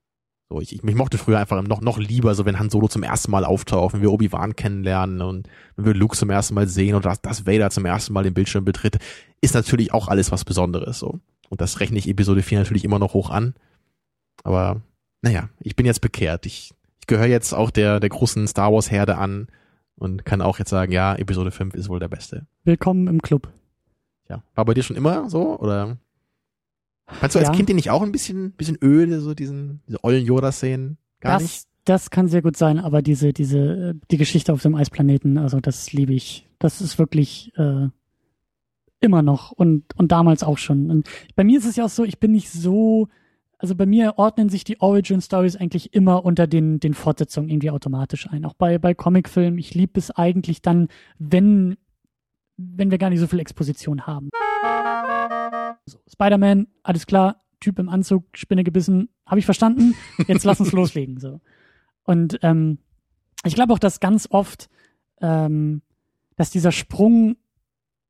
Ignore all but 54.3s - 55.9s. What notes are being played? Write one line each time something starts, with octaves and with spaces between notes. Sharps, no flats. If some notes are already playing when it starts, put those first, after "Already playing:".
A#4
G#4 A4
A#3 A4
A#3 A#4
C5
A#3 C#5
A#3 D#5
A#3 D#5